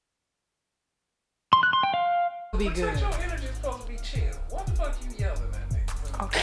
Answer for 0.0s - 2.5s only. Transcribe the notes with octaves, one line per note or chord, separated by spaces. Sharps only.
C6
F#6
C6
G5
F5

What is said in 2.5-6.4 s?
be good. Protect your energy is supposed to be chill. What the fuck you yelling at me? Okay,